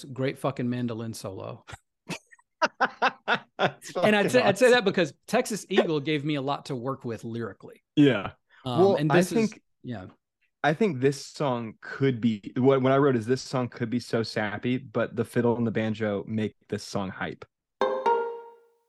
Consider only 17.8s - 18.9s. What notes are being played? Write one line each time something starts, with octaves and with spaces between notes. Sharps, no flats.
C5
A#4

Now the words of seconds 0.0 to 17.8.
Great fucking mandolin solo. And I'd say I'd say that because Texas Eagle gave me a lot to work with lyrically. Yeah. Um, well, and I this is think yeah, I think this song could be what what I wrote is this song could be so sappy, but the fiddle and the banjo make this song hype.